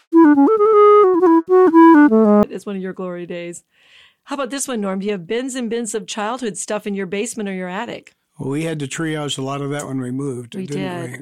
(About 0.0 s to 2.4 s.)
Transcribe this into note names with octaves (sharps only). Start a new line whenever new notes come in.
E4
D4
C#4
A4
G#4
A4
G#4
F#4
E4
F#4
E4
F#4
D4
E4
D4
A3
G#3